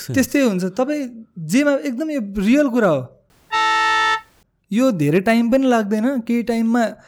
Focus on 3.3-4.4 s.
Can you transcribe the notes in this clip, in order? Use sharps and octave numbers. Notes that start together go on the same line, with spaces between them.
A4 A5 A#5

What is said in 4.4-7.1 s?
यो धेरै टाइम पनि लाग्दैन। केही टाइममा